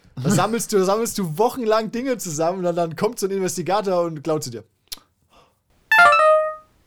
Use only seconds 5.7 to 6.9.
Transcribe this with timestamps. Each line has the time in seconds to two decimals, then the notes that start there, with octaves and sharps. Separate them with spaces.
5.92 A5
5.98 F5
6.05 D5
6.12 E6
6.19 D#5